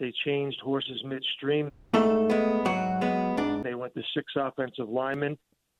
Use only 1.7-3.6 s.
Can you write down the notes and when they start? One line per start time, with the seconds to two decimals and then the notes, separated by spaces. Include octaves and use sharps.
1.94 G#2 A3 A4
2.30 G#3 B3
2.65 G#2 F#3 F#4
3.01 G#3 B3
3.37 G#2 D4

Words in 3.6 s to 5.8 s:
They went to six offensive linemen